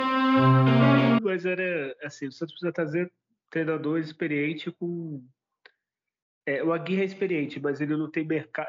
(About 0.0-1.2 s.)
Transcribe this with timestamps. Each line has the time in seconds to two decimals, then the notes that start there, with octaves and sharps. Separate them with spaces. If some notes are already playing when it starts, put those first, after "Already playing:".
Already playing: C4
0.38 C3
0.67 A#3
0.82 C#4
0.98 A#3